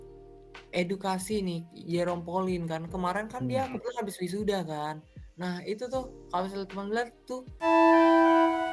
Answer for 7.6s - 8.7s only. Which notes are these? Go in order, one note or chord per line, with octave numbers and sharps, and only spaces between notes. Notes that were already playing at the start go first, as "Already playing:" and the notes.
Already playing: E4 A5
G5
F#5